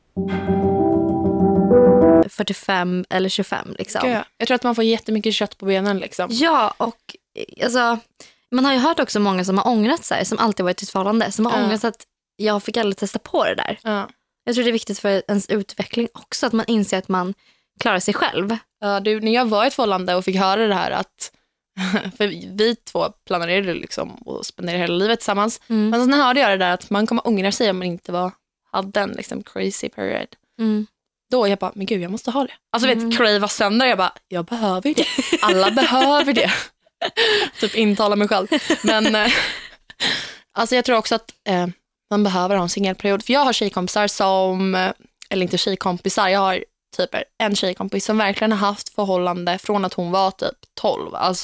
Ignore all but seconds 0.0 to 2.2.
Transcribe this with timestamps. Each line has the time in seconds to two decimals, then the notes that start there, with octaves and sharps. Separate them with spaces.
0.16 G3
0.32 G3
0.47 G3
0.63 G3
0.78 E4
0.93 G3
1.09 G3
1.24 G3
1.40 G3
1.55 G3
1.71 B3
1.86 G3
2.01 E4